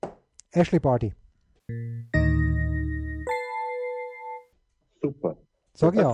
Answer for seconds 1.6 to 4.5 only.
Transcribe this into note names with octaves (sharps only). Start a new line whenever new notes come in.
A#2
D2 A2 D#3 D#4 A#6
B4 A5 C7